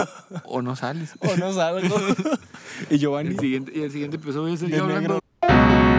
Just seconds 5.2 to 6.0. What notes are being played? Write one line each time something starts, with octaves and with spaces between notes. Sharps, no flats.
F4
C#2 B2 F#3 F#4
F#4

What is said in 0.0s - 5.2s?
O no sales. o no salgo. y Giovanni. El siguiente, y el siguiente episodio yo hablando negro, ¿no?